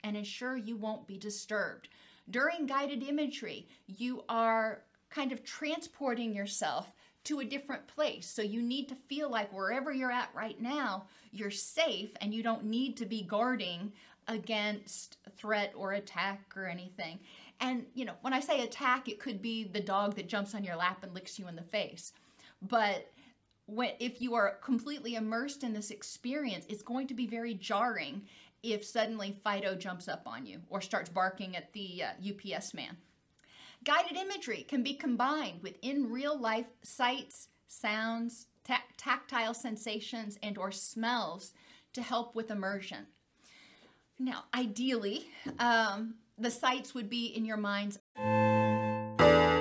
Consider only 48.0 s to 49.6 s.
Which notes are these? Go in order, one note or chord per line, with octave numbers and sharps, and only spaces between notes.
A2 C5 A5
E2 D4 A4 D5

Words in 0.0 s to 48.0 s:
and ensure you won't be disturbed. During guided imagery, you are kind of transporting yourself to a different place. So you need to feel like wherever you're at right now, you're safe and you don't need to be guarding against threat or attack or anything. And, you know, when I say attack, it could be the dog that jumps on your lap and licks you in the face. But when if you are completely immersed in this experience, it's going to be very jarring if suddenly Fido jumps up on you or starts barking at the uh, UPS man. Guided imagery can be combined with in real life sights, sounds, ta- tactile sensations, and or smells to help with immersion. Now, ideally, um, the sights would be in your mind's